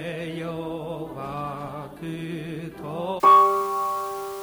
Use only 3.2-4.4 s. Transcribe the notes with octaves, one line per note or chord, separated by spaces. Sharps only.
G3 C#6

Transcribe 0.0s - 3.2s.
弱くと